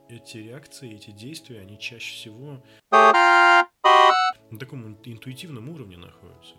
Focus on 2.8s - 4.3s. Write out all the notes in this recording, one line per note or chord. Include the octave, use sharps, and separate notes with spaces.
A3 G4 G#4 C#5 G5 D#6
F4 F5 G5 A#5 F6
F#4 G4 D#5 B5 C6 D#6
F#5 E6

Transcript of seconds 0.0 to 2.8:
эти реакции, эти действия, они чаще всего